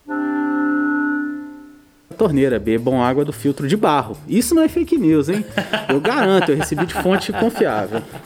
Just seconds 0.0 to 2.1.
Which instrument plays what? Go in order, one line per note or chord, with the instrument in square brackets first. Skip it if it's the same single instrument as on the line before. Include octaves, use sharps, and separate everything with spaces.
[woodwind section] C3 C4 D4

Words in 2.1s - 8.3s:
torneira, bebam água do filtro de barro. Isso não é fake news, hein? Eu garanto, eu recebi de fonte confiável.